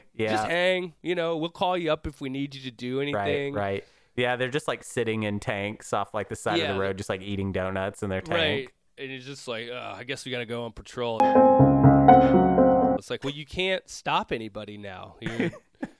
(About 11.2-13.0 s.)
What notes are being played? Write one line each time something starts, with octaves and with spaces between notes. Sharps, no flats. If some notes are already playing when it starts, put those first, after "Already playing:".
Already playing: C4 G#5
C4
C#2
C#2
C4 F#5
F#3
C4
C4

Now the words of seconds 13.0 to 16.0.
It's like, well, you can't stop anybody now. You're,